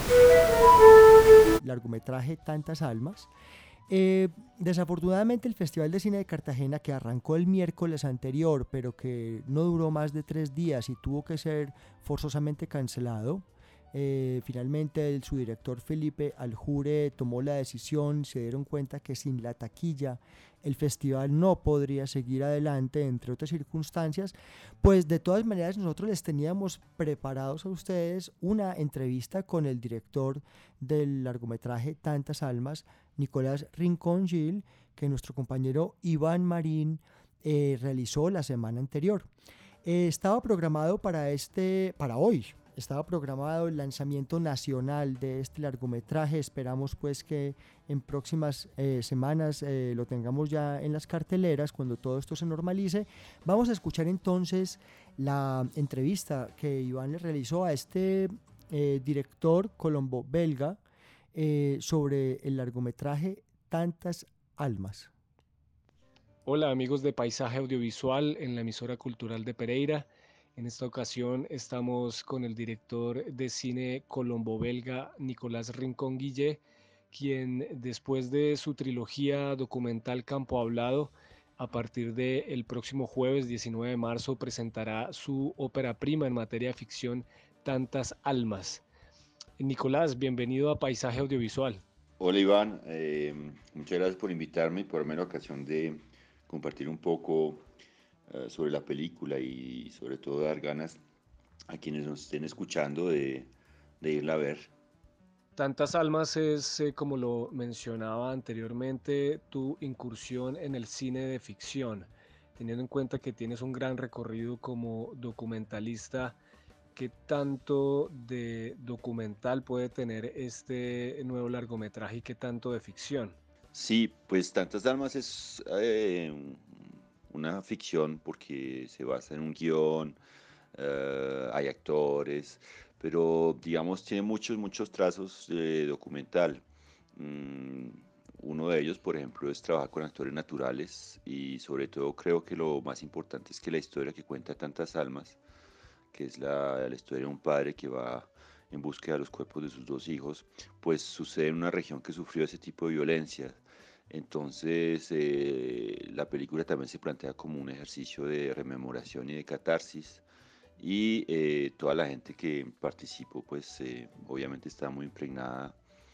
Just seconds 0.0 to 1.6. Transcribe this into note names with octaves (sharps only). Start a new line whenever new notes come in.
B4
E5
A#4
B5
A4
A4
E4